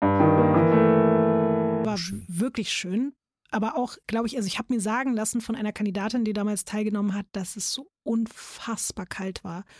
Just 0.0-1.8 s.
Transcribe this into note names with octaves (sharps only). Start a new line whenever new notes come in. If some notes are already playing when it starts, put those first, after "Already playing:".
G2
D#3
A#3
E3
A3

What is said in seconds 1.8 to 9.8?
war schön. wirklich schön. Aber auch, glaube ich, also ich habe mir sagen lassen von einer Kandidatin, die damals teilgenommen hat, dass es so unfassbar kalt war